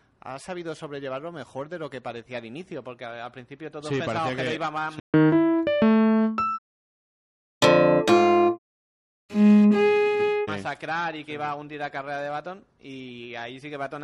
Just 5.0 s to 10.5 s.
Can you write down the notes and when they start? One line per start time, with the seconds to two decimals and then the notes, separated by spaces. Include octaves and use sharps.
5.14 D#3
5.32 E4
5.67 D5
5.82 A3
6.38 E6
7.62 F2 D3
8.07 G#2 F4
9.32 G#3
9.74 G#4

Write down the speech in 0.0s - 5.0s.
ha sabido sobrellevarlo mejor de lo que parecía al inicio, porque al, principio todos Sí, pensábamos que, que- lo iba a sí.